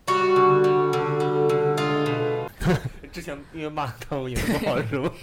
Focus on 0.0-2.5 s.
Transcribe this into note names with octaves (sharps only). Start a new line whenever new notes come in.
G3 F#4
D3
G3
D3
G3
D3
G#3 F4
B2